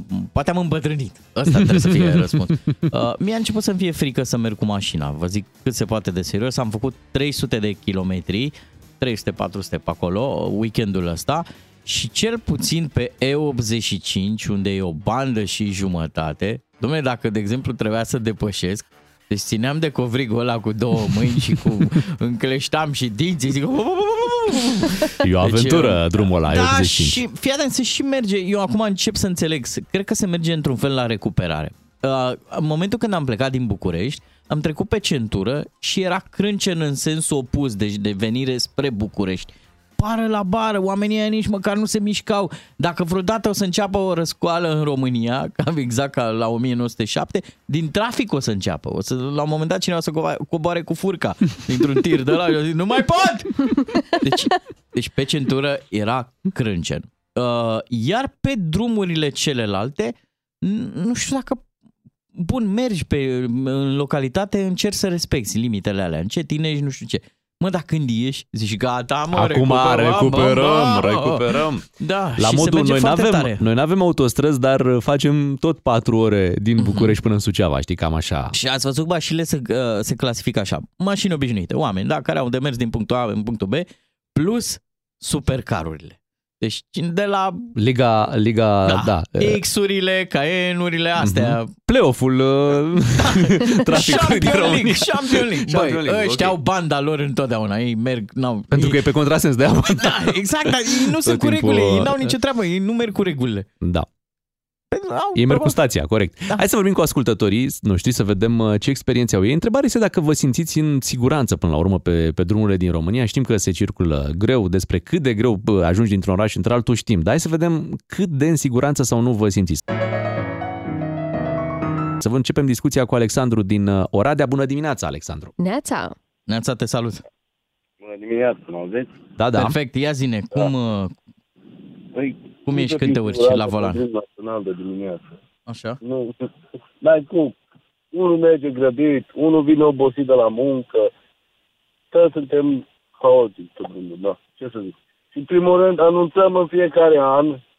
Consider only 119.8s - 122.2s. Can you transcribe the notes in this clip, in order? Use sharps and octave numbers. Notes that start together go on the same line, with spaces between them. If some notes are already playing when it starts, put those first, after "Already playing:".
A2 F#3 C#5
C#5
D#5
D#5
F#2 E3 C#5
F#5
F#2 D#3 F#3
D#5
E5
E2 C3 D#3 F#3 D#5
E5
C#6
C#6
F#2 D#3 F#3 D#6
E6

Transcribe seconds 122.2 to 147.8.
Să vă începem discuția cu Alexandru din uh, Oradea. Bună dimineața, Alexandru! Neața. Neața, te salut. Bună dimineața, mă auziți? Da, da. Perfect, ia zine, cum, uh, Păi, cum ești să când te fii urci curat la pe volan? drum național de dimineață. Așa. Nu, n-ai cum. Unul merge grăbit, unul vine obosit de la muncă. Toți suntem haotici tot drumul, da. Ce să zic? Și în primul rând anunțăm în fiecare an